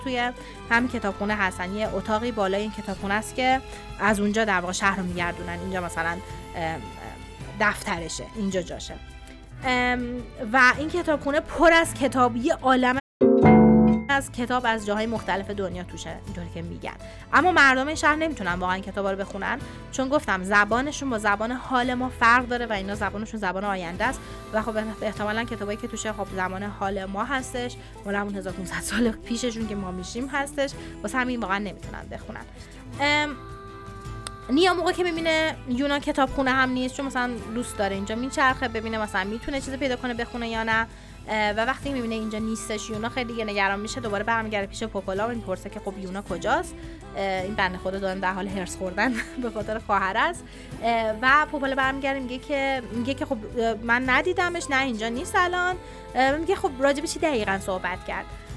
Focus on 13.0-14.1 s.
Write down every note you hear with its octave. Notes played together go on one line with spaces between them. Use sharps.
A#3 C4 G4
D2 F3 A3 B4 F#5 C7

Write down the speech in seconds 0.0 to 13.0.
توی همین کتابخونه هستن. یه اتاقی بالای این کتابخونه است که از اونجا در واقع شهر رو میگردونن. اینجا مثلا دفترشه اینجا جاشه. و این کتابخونه پر از کتاب یه عالمه